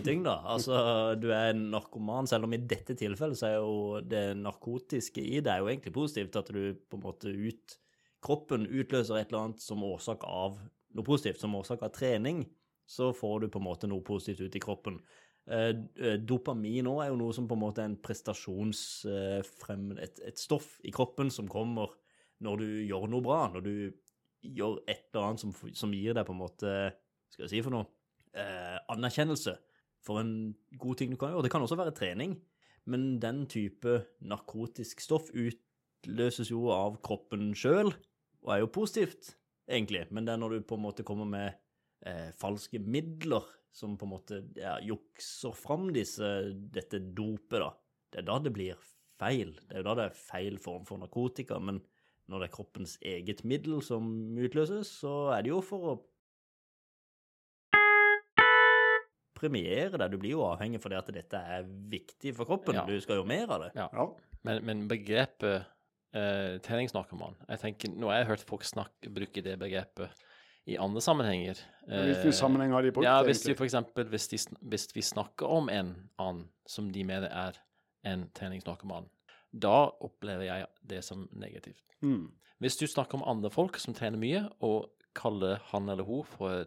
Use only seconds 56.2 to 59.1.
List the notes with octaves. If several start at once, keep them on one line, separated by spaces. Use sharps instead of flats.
G#4
A4 B4